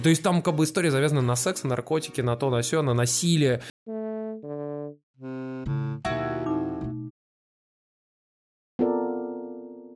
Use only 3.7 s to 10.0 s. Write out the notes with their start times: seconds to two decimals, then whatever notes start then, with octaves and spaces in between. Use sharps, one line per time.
3.87 A3
4.43 D3
5.17 C3
5.66 A2 C#3 F4
6.05 D#2 B2 F#3 E4 F#4 F#5
6.46 F2 D#4 D6
6.81 B2 A3
8.79 B3 C4 F4 A4 A#4 D5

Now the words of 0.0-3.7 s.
то есть там как бы история завязана на секс, на наркотики, на то, на все, на насилие.